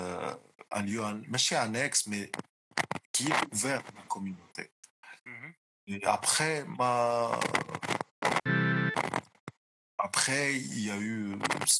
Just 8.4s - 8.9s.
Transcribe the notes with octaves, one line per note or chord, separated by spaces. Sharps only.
C3 E3 G3 A4
A4